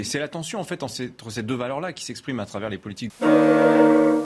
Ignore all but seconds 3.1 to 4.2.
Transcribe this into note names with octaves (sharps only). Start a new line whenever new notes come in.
D#3 A#3 D4 D#4 B4 C#5